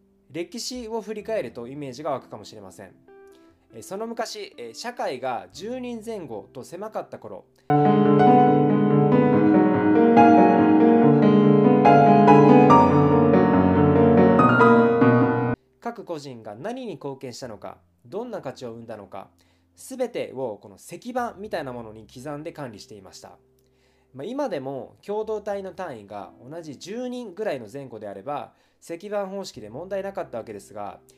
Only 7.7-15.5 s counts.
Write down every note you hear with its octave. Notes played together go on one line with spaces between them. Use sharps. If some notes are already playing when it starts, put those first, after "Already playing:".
Already playing: D3 F#5
G#3
D3
F#5
B3
D3
G#3
D3
B3
G#2
F#3
G#2
A#3
G#2 F5 G#5
F#3
G#2
A#3
D3
G#3
D3
B3
D3 F5 G#5
G#3
D3 G#5 B5
B3
F#2 A#5 D6
D3
A#3
F#3
F#2
D3
A#3
F#3
B2 D#6
F6
A#3 B5 D#6
A#3
B2
B2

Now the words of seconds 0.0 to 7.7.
歴史を振り返るとイメージが湧くかもしれません。その昔社会が10人前後と狭かった頃